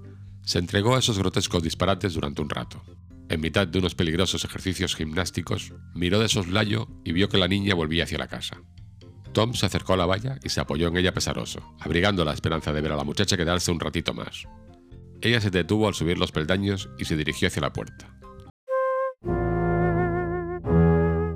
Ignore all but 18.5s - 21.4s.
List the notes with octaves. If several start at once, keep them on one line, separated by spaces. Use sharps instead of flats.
C5
A1 E2 F4
E2 G#4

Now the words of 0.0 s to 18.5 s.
Se entregó a esos grotescos disparates durante un rato. En mitad de unos peligrosos ejercicios gimnásticos, miró de soslayo y vio que la niña volvía hacia la casa. Tom se acercó a la valla y se apoyó en ella pesaroso, abrigando la esperanza de ver a la muchacha quedarse un ratito más. Ella se detuvo al subir los peldaños y se dirigió hacia la puerta.